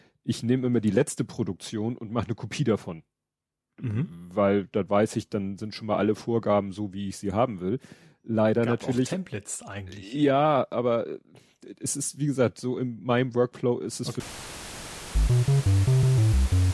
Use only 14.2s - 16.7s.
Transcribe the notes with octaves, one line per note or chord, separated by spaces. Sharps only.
G#1
B2
C#3
G2
C3
C3
A2
C2
F#2